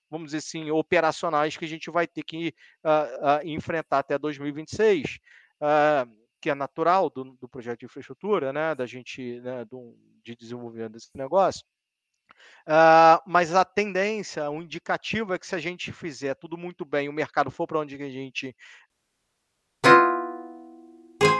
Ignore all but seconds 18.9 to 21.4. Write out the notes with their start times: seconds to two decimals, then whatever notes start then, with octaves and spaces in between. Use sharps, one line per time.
19.84 B3 E4 F4 D#5
21.21 G#4 C5 G#5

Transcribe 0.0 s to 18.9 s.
vamos dizer assim, operacionais que a gente vai ter que uh, uh, enfrentar até 2026, uh, que é natural do, do, projeto de infraestrutura, né, da gente, né, do, de desenvolvimento desse negócio. Mas a tendência, o indicativo é que se a gente fizer tudo muito bem, o mercado for para onde a gente,